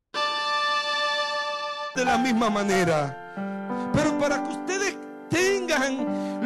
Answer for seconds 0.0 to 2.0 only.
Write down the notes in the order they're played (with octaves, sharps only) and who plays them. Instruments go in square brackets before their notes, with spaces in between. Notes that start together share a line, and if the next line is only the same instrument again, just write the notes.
[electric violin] D5 A5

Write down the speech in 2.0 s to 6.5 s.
de la misma manera. Pero para que ustedes tengan